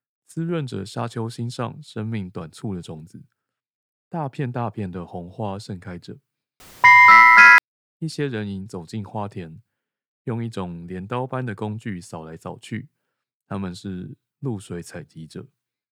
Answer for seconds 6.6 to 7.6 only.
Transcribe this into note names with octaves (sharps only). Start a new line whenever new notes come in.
B5 A#6 C7
E6 B6
F6 G#6 B6 D#7